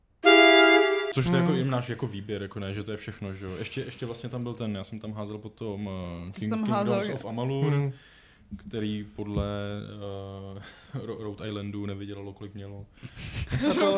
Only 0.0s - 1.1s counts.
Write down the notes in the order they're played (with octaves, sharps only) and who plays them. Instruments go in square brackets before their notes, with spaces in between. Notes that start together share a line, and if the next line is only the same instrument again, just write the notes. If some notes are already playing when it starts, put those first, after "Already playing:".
[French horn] E4 [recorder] G4 [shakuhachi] G#4 [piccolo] F5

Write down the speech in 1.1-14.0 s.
Což to je jako Hmm. jim náš jako výběr, jako ne, že to je všechno, že jo. Ještě, ještě vlastně tam byl ten, já jsem tam házel potom uh, King, tam Kingdoms házel- of Amalur, Hmm. Který podle uh, Rhode Islandu nevydělalo, kolik mělo.